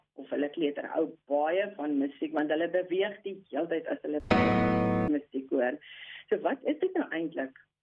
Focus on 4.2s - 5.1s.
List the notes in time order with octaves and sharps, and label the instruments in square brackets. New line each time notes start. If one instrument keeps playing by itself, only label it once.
[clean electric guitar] A2 F#3 B3 D#4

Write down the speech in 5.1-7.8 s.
musiek hoor." So wat is dit nou eintlik?